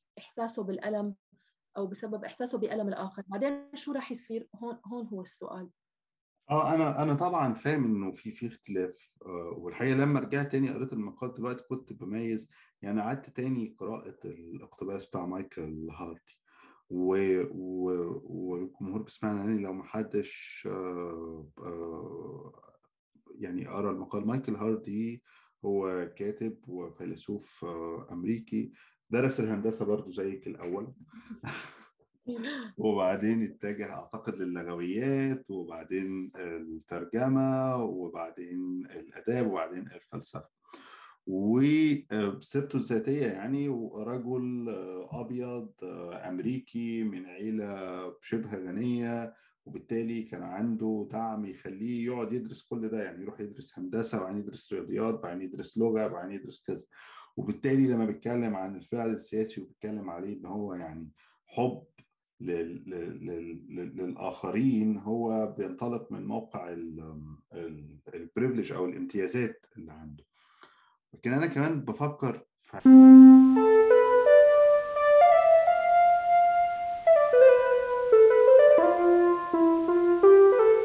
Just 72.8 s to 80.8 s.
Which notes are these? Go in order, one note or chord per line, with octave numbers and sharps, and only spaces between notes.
C4
A4
B4
D5
D5
F5
E5
F5
E5
D5
B4
C5
B4
A4
B4
C5
D5
D5
E4
F4
E4
F4
G4
B4
A4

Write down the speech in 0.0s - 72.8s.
إحساسه بالألم أو بسبب إحساسه بألم الآخر. بعدين شو راح يصير؟ هون هون هو السؤال. آه أنا أنا طبعا فاهم إنه في في اختلاف آه والحقيقة لما رجعت تاني قريت المقال دلوقتي كنت بميز يعني قعدت تاني قراءة الاقتباس بتاع مايكل هارتي. والجمهور بيسمعنا يعني لو ما حدش آه آه يعني قرأ المقال مايكل هارتي هو كاتب وفيلسوف آه أمريكي درس الهندسة برضو زيك الأول. وبعدين اتجه أعتقد للغويات وبعدين الترجمة وبعدين الأداب وبعدين الفلسفة. وسيرته الذاتية يعني رجل أبيض أمريكي من عيلة شبه غنية وبالتالي كان عنده دعم يخليه يقعد يدرس كل ده يعني يروح يدرس هندسة وبعدين يدرس رياضيات وبعدين يدرس لغة وبعدين يدرس كذا. وبالتالي لما بيتكلم عن الفعل السياسي وبيتكلم عليه إن هو يعني حب للآخرين هو بينطلق من موقع البريفليج أو الامتيازات اللي عنده. لكن أنا كمان بفكر